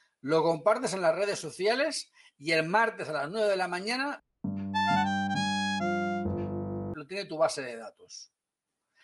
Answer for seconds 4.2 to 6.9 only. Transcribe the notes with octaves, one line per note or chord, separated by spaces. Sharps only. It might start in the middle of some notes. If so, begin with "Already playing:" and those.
G2
A5
G2 F5
F#5
G5
G5
G2 G#5
F3 F5
G1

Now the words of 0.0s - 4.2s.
lo compartes en las redes sociales y el martes a las 9 de la mañana